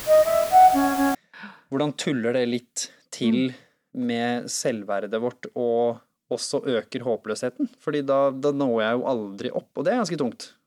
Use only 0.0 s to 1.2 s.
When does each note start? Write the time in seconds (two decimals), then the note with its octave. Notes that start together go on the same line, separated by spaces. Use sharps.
0.07 D#5
0.25 E5
0.51 F#5
0.73 C#4
0.97 C#4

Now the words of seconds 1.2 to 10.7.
hvordan tuller det litt til Mm. med selvverdet vårt og også øker håpløsheten? Fordi da, da når jeg jo aldri opp, og det er ganske tungt.